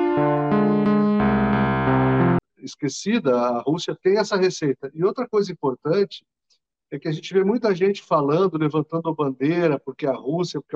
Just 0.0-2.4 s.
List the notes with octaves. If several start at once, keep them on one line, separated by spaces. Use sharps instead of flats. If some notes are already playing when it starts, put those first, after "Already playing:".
Already playing: D4 F4
D3
G#3
G#3
C2
C2
C3
F3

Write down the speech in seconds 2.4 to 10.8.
esquecida. A Rússia tem essa receita. E outra coisa importante é que a gente vê muita gente falando, levantando a bandeira, porque a Rússia, porque